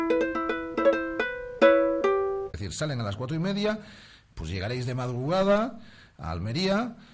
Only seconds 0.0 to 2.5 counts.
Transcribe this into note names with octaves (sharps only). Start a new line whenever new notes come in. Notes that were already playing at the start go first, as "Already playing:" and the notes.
Already playing: E4
B4
C5
E4
B4
E4 C5
C#5
C5
B4
E4 B4 C#5
G4